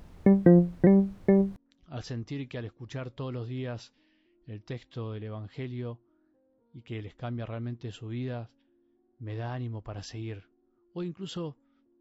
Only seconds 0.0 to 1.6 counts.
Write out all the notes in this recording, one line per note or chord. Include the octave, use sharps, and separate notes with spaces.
G3
F3
F3
G3
G3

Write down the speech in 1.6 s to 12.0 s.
al sentir que al escuchar todos los días el texto del Evangelio y que les cambia realmente su vida, me da ánimo para seguir. O incluso